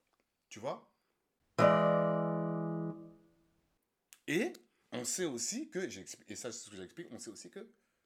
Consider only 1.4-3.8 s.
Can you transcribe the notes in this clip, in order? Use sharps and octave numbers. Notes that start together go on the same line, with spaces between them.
E3 G#3 D5